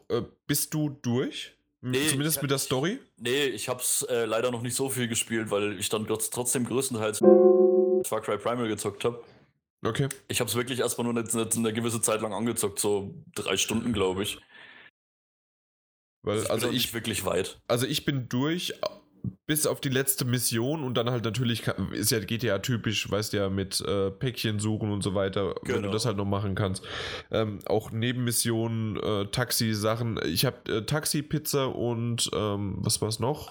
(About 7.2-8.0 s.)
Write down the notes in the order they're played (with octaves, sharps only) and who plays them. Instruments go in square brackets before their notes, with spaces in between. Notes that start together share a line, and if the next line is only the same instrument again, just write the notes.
[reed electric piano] G3 G#3 F4 F#4 C5